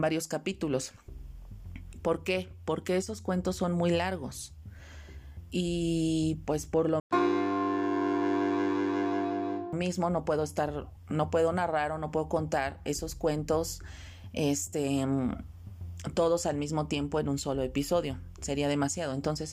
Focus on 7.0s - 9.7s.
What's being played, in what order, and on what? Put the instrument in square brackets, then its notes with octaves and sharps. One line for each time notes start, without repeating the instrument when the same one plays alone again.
[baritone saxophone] G2 [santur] F4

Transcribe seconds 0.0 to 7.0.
varios capítulos. ¿Por qué? Porque esos cuentos son muy largos. Y pues por lo